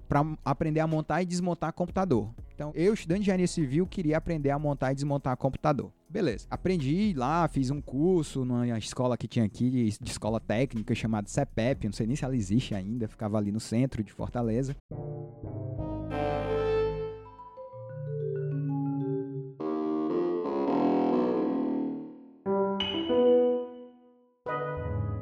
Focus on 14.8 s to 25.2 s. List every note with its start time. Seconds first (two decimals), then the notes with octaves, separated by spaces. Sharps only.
14.91 A#2 D3
15.43 G#2 C3
15.78 G#1 D#4
16.11 D3 C4
16.45 A4
17.25 B5
17.39 B5
17.57 C5
17.73 A#2
17.90 D3
18.07 A4
18.20 G4
18.36 D3
18.52 C#4
18.69 G#5
18.86 C#3
19.00 G4
19.59 D#2
20.09 F2
20.44 C#2
20.67 E1
21.12 B1
21.34 D#1
22.46 G3
22.80 F#7
22.94 E4
23.09 B3
24.46 D3 B4 D#5
24.77 E2 G#2 C#3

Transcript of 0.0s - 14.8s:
Para aprender a montar e desmontar computador. Então, eu, estudante de engenharia civil, queria aprender a montar e desmontar computador. Beleza. Aprendi lá, fiz um curso numa escola que tinha aqui, de escola técnica, chamada CEPEP. Não sei nem se ela existe ainda. Ficava ali no centro de Fortaleza.